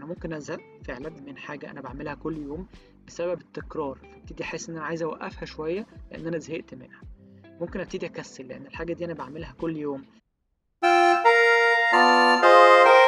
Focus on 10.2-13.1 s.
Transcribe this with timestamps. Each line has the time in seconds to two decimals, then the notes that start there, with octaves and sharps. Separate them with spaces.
10.83 F4 G5 E6
11.25 A#4 F5 A#5
11.93 B3 F4 D5 A5 F6
12.42 F4 G#4 C5 D#5 F5
12.85 A#4 C5 G5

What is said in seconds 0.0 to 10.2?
أنا ممكن أزهق فعلا من حاجة أنا بعملها كل يوم بسبب التكرار. فابتدي أحس إن أنا عايز أوقفها شوية لأن أنا زهقت منها. ممكن أبتدي أكسل لأن الحاجة دي أنا بعملها كل يوم.